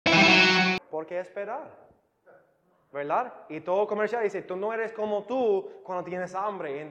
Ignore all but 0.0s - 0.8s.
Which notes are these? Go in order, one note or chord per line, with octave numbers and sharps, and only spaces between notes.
E4
E3
G3
E4
F#3